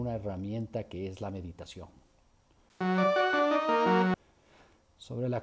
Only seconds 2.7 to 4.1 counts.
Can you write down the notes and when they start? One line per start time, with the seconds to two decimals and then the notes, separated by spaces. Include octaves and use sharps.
2.81 F#3
2.98 D5
3.16 F#4
3.33 D4
3.51 D#4
3.68 A#3
3.86 F#3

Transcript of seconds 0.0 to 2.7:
una herramienta que es la meditación,